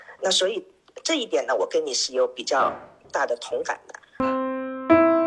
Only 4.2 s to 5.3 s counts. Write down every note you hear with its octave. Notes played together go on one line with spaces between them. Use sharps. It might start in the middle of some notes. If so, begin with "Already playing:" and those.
Already playing: C4
E4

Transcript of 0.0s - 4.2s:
那所以这一点呢，我跟你是有比较大的同感的。